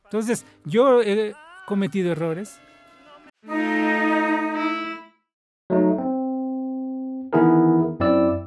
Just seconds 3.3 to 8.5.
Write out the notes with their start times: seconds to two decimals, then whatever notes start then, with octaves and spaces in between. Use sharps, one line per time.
3.47 A3 D#4 F4
4.53 E4
5.70 F#3 A3 D#4
5.98 C4
7.33 D#3 E3 B3 E4 G#4 A#4
8.00 F#2 C4 E4 D5 E6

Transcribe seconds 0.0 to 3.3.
Entonces, yo he cometido errores